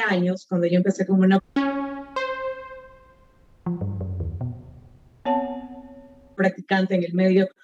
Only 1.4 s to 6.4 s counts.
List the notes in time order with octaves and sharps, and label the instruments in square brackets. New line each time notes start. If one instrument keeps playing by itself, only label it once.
[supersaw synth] C#4
C5
[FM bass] F3
G2
F#2
D#2
B2
[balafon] B3 C4 C#5 F#5 A5